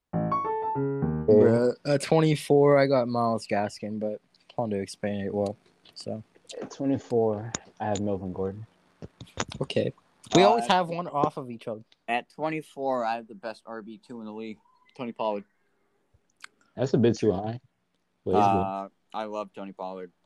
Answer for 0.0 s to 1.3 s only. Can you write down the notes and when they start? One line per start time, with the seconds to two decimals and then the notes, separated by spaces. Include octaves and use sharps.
0.13 A1
0.32 C#6
0.45 A4
0.62 A5
0.75 C#3
1.02 D#2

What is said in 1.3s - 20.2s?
Bruh, at 24, I got Myles Gaskin, but plan to explain it well. So, At 24, I have Melvin Gordon. okay. We Uh, always have one off of each other. At 24, I have the best RB two in the league, Tony Pollard. That's a bit too high. But it's good. Uh, I love Tony Pollard.